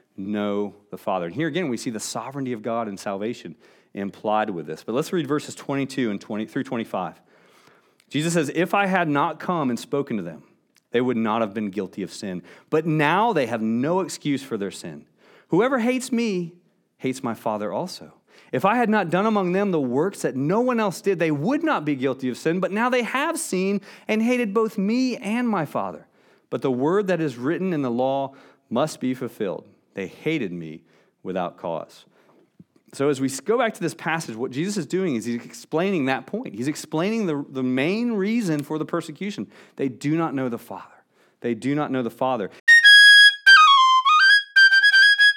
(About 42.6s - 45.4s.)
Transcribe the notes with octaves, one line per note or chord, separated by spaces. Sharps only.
A#6
G#6
G6
D#6
C#6
C6
C#6
D#6
G6
G#6
G6
G6
G#6
G6
G#6
G#6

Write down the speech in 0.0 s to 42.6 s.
know the Father. And here again, we see the sovereignty of God and salvation implied with this. But let's read verses 22 and 20 through 25. Jesus says, If I had not come and spoken to them, they would not have been guilty of sin. But now they have no excuse for their sin. Whoever hates me hates my Father also. If I had not done among them the works that no one else did, they would not be guilty of sin. But now they have seen and hated both me and my Father. But the word that is written in the law must be fulfilled. They hated me without cause. So, as we go back to this passage, what Jesus is doing is he's explaining that point. He's explaining the, the main reason for the persecution. They do not know the Father. They do not know the Father.